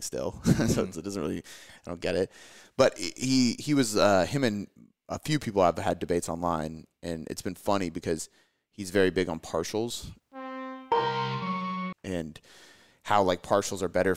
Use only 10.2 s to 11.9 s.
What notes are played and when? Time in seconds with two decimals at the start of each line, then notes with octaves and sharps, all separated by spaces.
10.34 C4
10.92 C2 A#4 G5 A#5 C6
11.42 F#3 C#6